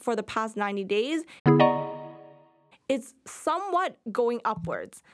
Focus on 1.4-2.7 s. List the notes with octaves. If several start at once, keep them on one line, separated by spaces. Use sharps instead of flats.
D3 B3 E4 G#4
D5 D#5 F#5 A#5 C#6